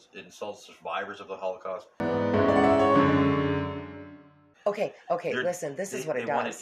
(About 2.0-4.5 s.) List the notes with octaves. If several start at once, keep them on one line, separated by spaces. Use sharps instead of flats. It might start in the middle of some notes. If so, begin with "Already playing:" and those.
Already playing: G#2 E3 B3 D5
G#2 G#3 C#4 E4
D5
F#5
E5
C#5
F#2 D3 G#3 D4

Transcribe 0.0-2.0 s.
It insults the survivors of the Holocaust.